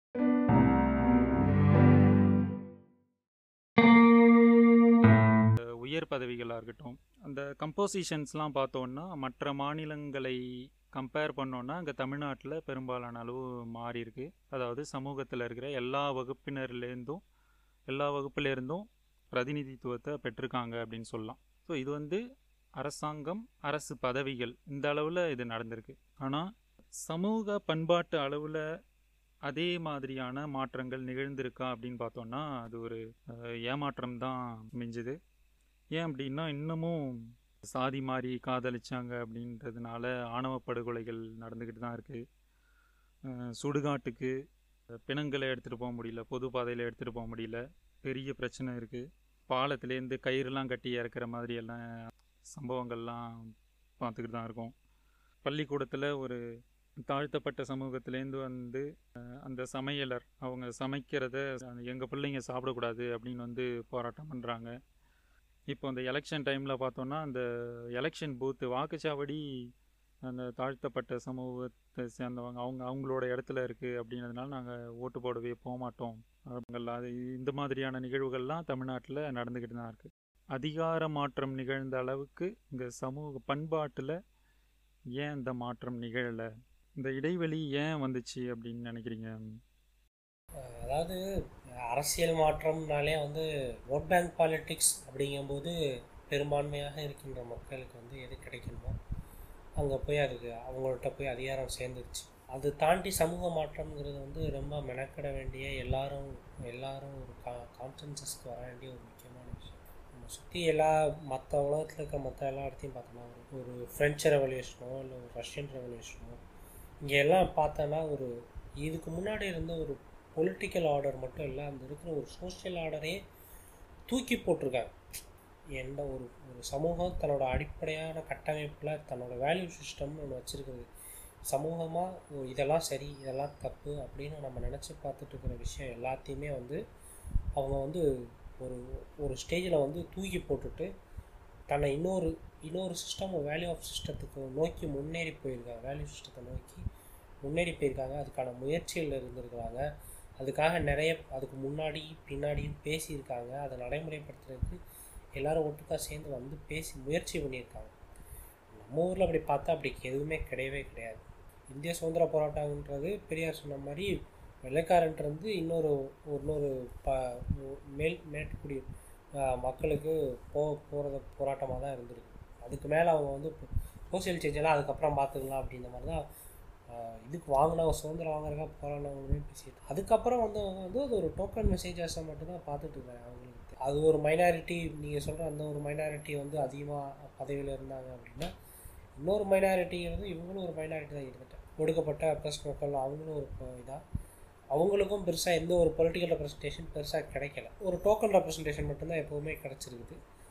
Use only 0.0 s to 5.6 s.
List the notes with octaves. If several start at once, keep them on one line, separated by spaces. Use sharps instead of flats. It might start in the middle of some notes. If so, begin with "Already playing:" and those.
B3 D4
C2 A2
B2
G2 D3
F3 G3 B3
A#3
A2